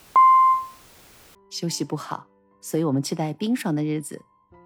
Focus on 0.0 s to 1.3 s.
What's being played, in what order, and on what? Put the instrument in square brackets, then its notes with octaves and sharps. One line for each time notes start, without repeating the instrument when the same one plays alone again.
[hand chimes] C6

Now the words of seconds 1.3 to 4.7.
休息不好，所以我们期待冰爽的日子。